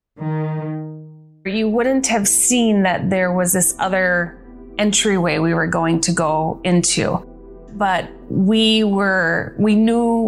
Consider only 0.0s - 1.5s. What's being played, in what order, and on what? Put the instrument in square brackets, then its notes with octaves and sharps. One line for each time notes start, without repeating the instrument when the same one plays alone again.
[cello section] D#3